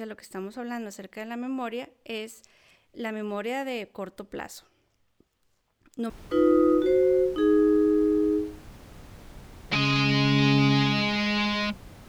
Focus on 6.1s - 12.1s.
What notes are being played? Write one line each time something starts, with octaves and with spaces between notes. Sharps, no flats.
D#4 F4 B4 D#6
F#4 C5
D#4 G#4
C#3 G#3 D#5